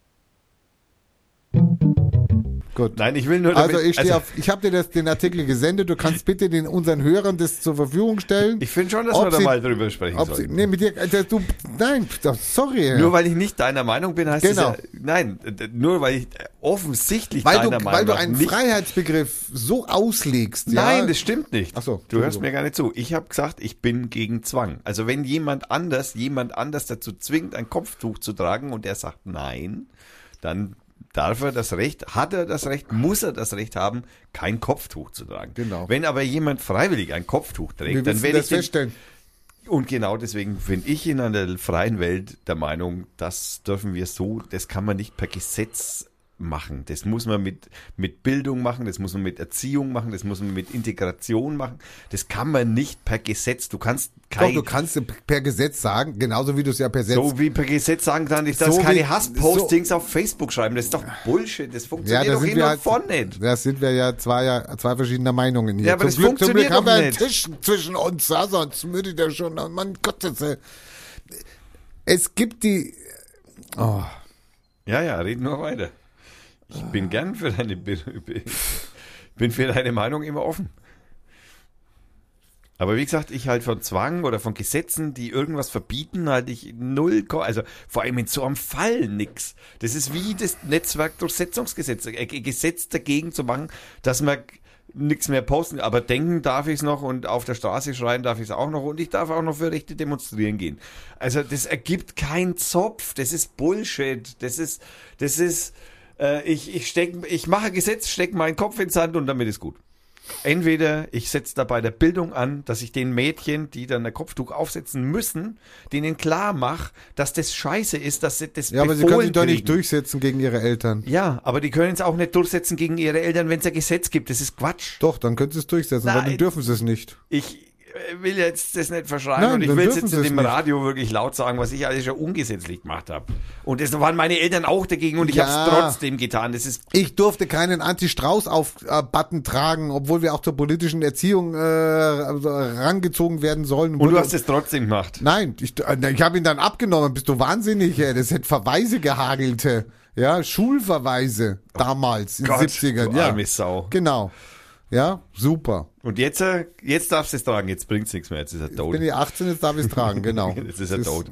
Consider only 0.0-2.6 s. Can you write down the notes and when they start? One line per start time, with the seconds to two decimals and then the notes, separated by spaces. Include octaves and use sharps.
1.54 B2 E3 F3
1.81 D#3 G3 D4
1.97 F#2 A2 D3
2.13 F#2 B2
2.30 F#2 A#2 A3
2.45 C2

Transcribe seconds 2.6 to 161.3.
Gut. Nein, ich will nur Also damit- ich stehe auf, ich habe dir das, den Artikel gesendet, du kannst bitte den unseren Hörern das zur Verfügung stellen. Ich finde schon, dass wir da sie- mal drüber sprechen Ob sie, sollten. nee, mit dir, äh, du, nein, sorry. Nur weil ich nicht deiner Meinung bin, heißt Genau. es ja, nein, nur weil ich offensichtlich weil du, deiner weil Meinung du nach einen nicht Freiheitsbegriff so auslegst. ja, Nein, das stimmt nicht. Ach so, du hörst mir gar nicht zu. Ich habe gesagt, ich bin gegen Zwang. Also wenn jemand anders jemand anders dazu zwingt, ein Kopftuch zu tragen und er sagt nein, dann darf er das Recht, hat er das Recht, muss er das Recht haben, kein Kopftuch zu tragen. Genau. Wenn aber jemand freiwillig ein Kopftuch wir trägt, dann wissen werde ich den, feststellen. und genau deswegen bin ich in einer freien Welt der Meinung, das dürfen wir so, das kann man nicht per Gesetz machen. Das muss man mit, mit Bildung machen, das muss man mit Erziehung machen, das muss man mit Integration machen. Das kann man nicht per Gesetz. Du kannst Doch, kein, du kannst per Gesetz sagen, genauso wie du es ja per Gesetz so wie per Gesetz sagen kann, ich darf So keine Hasspostings auf Facebook schreiben. Das ist doch Bullshit. Das Ja, funktioniert da doch sind hin wir und halt, von nicht. da sind wir ja zwei, ja zwei verschiedener Meinungen hier. Ja, aber zum das Glück, zum funktioniert Glück haben doch wir einen. Tisch zwischen uns, ja, sonst würde der schon, mein Gott, das, äh, es gibt die, oh, Ja, ja, red nur weiter. Ich bin gern für deine, bin für deine Meinung immer offen. Aber wie gesagt, ich halt von Zwang oder von Gesetzen, die irgendwas verbieten, halte ich null, also vor allem in so einem Fall nix. Das ist wie das Netzwerkdurchsetzungsgesetz, ein Gesetz dagegen zu machen, dass man nichts mehr posten, aber denken darf ich es noch und auf der Straße schreien darf ich es auch noch und ich darf auch noch für Rechte demonstrieren gehen. Also das ergibt keinen Zopf, das ist Bullshit, das ist, das ist, äh, ich, ich steck, ich mache Gesetz, steck meinen Kopf ins Sand und damit ist gut. Entweder ich setze da bei der Bildung an, dass ich den Mädchen, die dann ein Kopftuch aufsetzen müssen, denen klar mache, dass das scheiße ist, dass sie das ja, aber sie können sich doch nicht durchsetzen gegen ihre Eltern. Ja, aber die können es auch nicht durchsetzen gegen ihre Eltern, wenn es ein Gesetz gibt. Das ist Quatsch. Doch, dann können sie es durchsetzen, aber Nein. dann dürfen sie es nicht. Ich will jetzt das nicht verschreiben Nein, und ich will jetzt sie in dem nicht. Radio wirklich laut sagen, was ich alles schon ungesetzlich gemacht habe. Und das waren meine Eltern auch dagegen und ich Ja. habe es trotzdem getan. Das ist Ich durfte keinen Anti-Strauß-Button tragen, obwohl wir auch zur politischen Erziehung äh, also rangezogen werden sollen. und du Wurde- hast es trotzdem gemacht. Nein, ich, äh, ich habe ihn dann abgenommen. Bist du wahnsinnig? ey? Das hätte Verweise gehagelt. äh. Ja, Schulverweise damals in den Gott, 70ern. du ja, Sau. genau. Ja, super. Und jetzt, äh, jetzt darfst du es tragen. Jetzt bringt's nichts mehr. Jetzt ist er tot. Bin ich 18, jetzt darf ich es tragen, genau. Jetzt ist er tot.